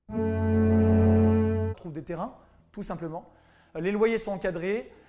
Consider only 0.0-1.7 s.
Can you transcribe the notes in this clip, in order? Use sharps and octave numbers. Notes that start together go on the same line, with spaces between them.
F#2 A3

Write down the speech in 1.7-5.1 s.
trouvent des terrains, tout simplement. Les loyers sont encadrés,